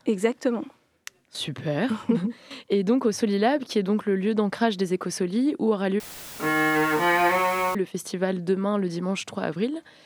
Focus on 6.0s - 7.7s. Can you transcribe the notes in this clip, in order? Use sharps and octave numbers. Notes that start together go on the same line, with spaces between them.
D#3
F3
F#3